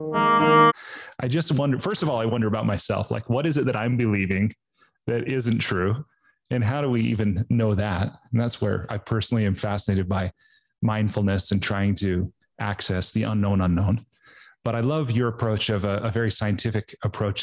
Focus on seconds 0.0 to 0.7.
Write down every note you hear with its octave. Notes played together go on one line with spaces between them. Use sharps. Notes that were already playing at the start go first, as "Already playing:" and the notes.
Already playing: D#3
G#3 A#3
D#3 A#3